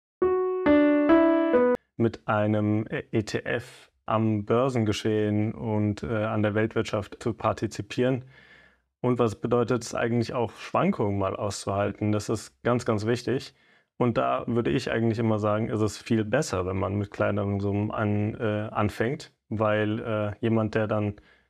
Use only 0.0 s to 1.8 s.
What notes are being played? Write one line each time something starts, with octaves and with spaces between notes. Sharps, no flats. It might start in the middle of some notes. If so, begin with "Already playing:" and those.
F#4
D4
E4
B3